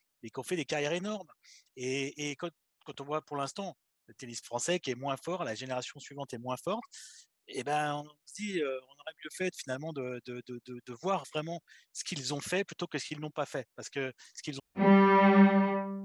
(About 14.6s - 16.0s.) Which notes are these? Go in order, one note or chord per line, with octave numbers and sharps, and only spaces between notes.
G3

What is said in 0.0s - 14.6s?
mais qui ont fait des carrières énormes. Et, quand, quand on voit pour l'instant le tennis français qui est moins fort, la génération suivante est moins forte, et ben, on aurait mieux fait finalement de voir vraiment ce qu'ils ont fait plutôt que ce qu'ils n'ont pas fait, parce que ce qu'ils